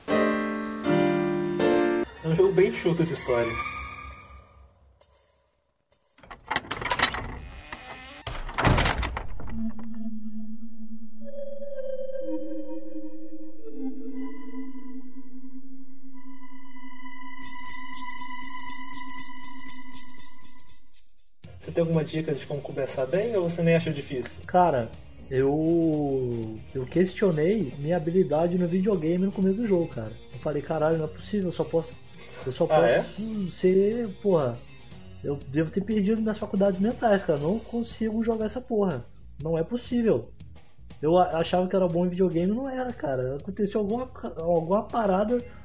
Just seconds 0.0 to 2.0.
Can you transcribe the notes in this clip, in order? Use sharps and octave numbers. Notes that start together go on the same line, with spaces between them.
A3 D4 G4 C5 D#5
D#3 G3 D4 F4
A#3 D4 F4 A4 C5